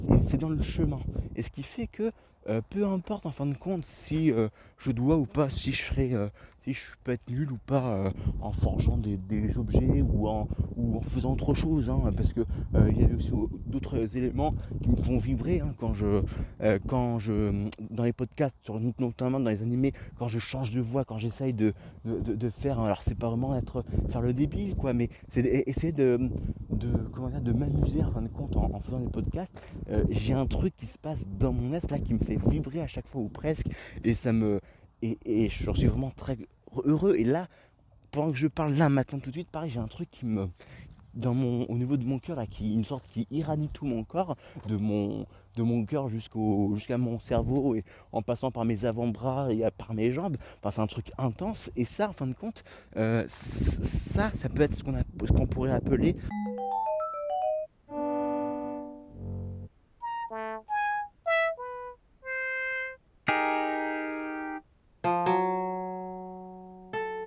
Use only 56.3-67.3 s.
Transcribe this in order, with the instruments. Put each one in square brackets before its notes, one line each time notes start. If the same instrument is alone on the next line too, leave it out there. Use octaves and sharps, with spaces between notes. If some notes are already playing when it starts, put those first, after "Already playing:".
[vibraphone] G#3
B4
G5
A5
D#5
E6
D5
F#5
D#5
[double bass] B3 D4
F#1
[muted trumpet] A#5
A3
G#5
E5
B4
[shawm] C5
[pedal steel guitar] D#4 G4 G#4 A#4
[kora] F3
F#3
A4